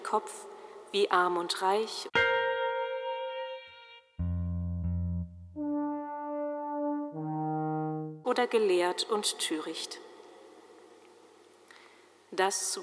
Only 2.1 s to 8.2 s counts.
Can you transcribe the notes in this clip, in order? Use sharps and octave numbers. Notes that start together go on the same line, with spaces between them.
A#4 C5 A#5 G6 C7
F2
F2
D4
D#3